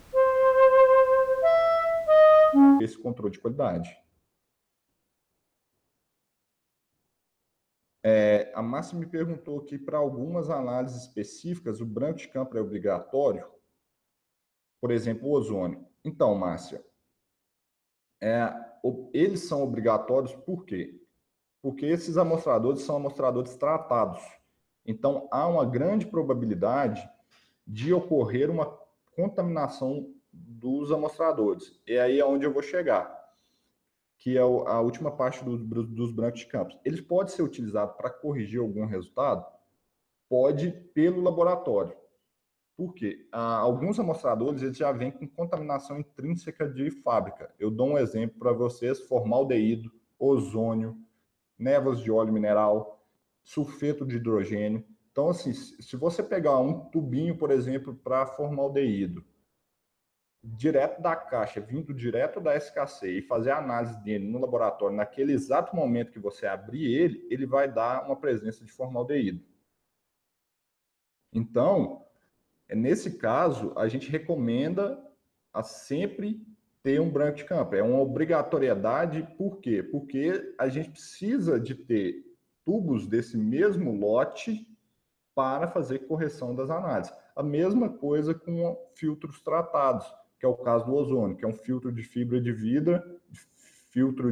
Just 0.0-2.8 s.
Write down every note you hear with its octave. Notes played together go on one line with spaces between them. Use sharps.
C5
E5
D#5
C#4